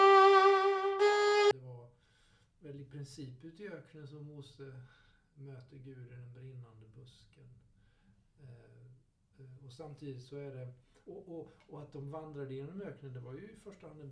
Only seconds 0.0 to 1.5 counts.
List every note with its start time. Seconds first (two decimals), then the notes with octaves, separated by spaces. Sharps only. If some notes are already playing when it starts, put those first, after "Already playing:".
Already playing: G4
1.00 G#4